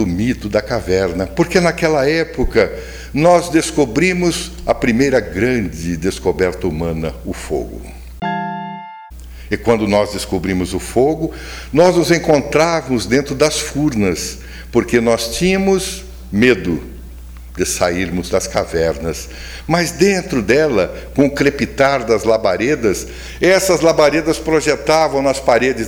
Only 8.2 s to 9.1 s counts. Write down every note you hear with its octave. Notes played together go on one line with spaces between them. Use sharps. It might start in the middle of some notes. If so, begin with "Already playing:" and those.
E3 G3 F5 A5 G#6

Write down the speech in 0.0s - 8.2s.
mito da caverna, porque naquela época nós descobrimos a primeira grande descoberta humana, o fogo.